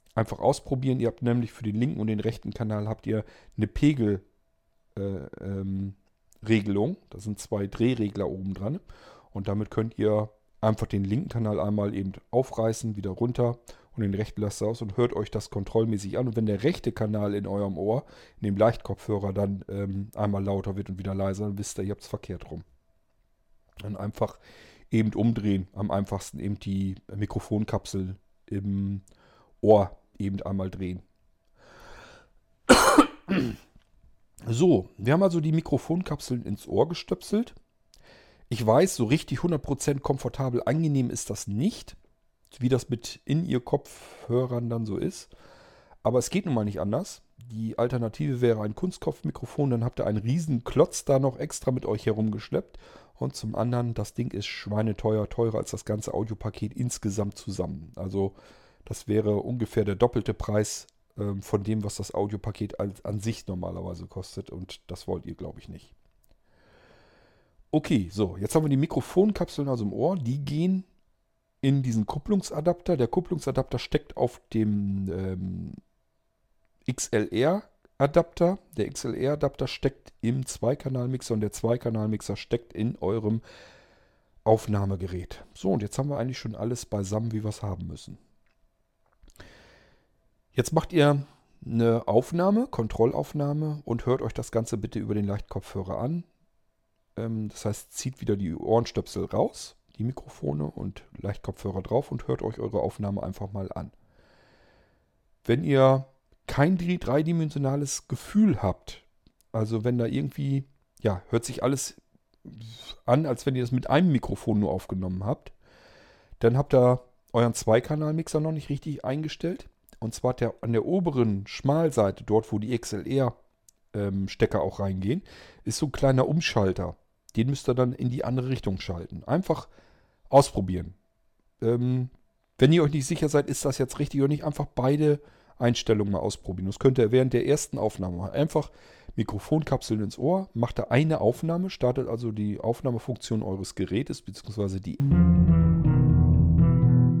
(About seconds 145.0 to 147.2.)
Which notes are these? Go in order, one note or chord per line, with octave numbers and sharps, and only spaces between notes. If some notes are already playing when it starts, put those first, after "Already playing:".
Already playing: C#3
E2 F3
F#1
E3
F#1
B2 D#3
E2
F#1
B2 E3
B2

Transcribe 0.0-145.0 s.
einfach ausprobieren. Ihr habt nämlich für den linken und den rechten Kanal habt ihr eine Pegelregelung. Äh, ähm, da sind zwei Drehregler oben dran. Und damit könnt ihr einfach den linken Kanal einmal eben aufreißen, wieder runter und den rechten lasst aus und hört euch das kontrollmäßig an. Und wenn der rechte Kanal in eurem Ohr, in dem Leichtkopfhörer, dann ähm, einmal lauter wird und wieder leiser, dann wisst ihr, ihr habt es verkehrt rum. Dann einfach eben umdrehen. Am einfachsten eben die Mikrofonkapsel im Ohr eben einmal drehen. So, wir haben also die Mikrofonkapseln ins Ohr gestöpselt. Ich weiß, so richtig 100% komfortabel angenehm ist das nicht wie das mit in ihr Kopfhörern dann so ist. Aber es geht nun mal nicht anders. Die Alternative wäre ein Kunstkopfmikrofon, dann habt ihr einen riesen Klotz da noch extra mit euch herumgeschleppt. Und zum anderen, das Ding ist schweineteuer, teurer als das ganze Audiopaket insgesamt zusammen. Also das wäre ungefähr der doppelte Preis ähm, von dem, was das Audiopaket an, an sich normalerweise kostet. Und das wollt ihr, glaube ich, nicht. Okay, so, jetzt haben wir die Mikrofonkapseln also im Ohr. Die gehen in diesen Kupplungsadapter. Der Kupplungsadapter steckt auf dem ähm, XLR-Adapter. Der XLR-Adapter steckt im Zweikanalmixer und der Zweikanalmixer steckt in eurem Aufnahmegerät. So, und jetzt haben wir eigentlich schon alles beisammen, wie wir es haben müssen. Jetzt macht ihr eine Aufnahme, Kontrollaufnahme und hört euch das Ganze bitte über den Leichtkopfhörer an. Ähm, das heißt, zieht wieder die Ohrenstöpsel raus, die Mikrofone und Leichtkopfhörer drauf und hört euch eure Aufnahme einfach mal an. Wenn ihr kein dreidimensionales Gefühl habt, also wenn da irgendwie, ja, hört sich alles an, als wenn ihr das mit einem Mikrofon nur aufgenommen habt, dann habt ihr euren Zweikanalmixer noch nicht richtig eingestellt. Und zwar der, an der oberen Schmalseite, dort wo die XLR-Stecker ähm, auch reingehen, ist so ein kleiner Umschalter. Den müsst ihr dann in die andere Richtung schalten. Einfach ausprobieren. Ähm, wenn ihr euch nicht sicher seid, ist das jetzt richtig oder nicht, einfach beide Einstellungen mal ausprobieren. Das könnt ihr während der ersten Aufnahme machen. Einfach Mikrofonkapseln ins Ohr, macht da eine Aufnahme, startet also die Aufnahmefunktion eures Gerätes, beziehungsweise die